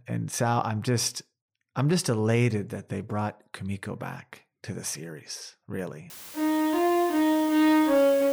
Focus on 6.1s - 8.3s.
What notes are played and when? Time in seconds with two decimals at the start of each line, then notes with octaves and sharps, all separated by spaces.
6.35 D#4
6.73 F4
7.11 D#4
7.49 D#4
7.88 C#4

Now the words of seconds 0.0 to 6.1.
And Sal, I'm just I'm just elated that they brought Kumiko back to the series. Really.